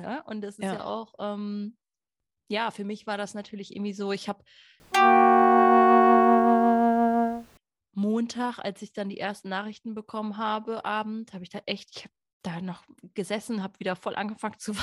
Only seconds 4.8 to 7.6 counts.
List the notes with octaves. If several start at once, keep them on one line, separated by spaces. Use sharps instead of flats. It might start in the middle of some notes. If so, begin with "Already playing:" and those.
A#3 F#4 G4